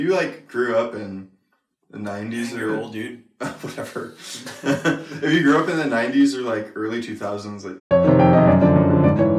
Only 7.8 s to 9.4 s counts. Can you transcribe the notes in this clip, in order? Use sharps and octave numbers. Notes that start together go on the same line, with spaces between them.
F2 C#5
C3 D#3
F2 G5
C3 D#3 D#5
F#2 D5
D3 F3 D5
F#2
D3 F3
G#2 D5
E3 C#5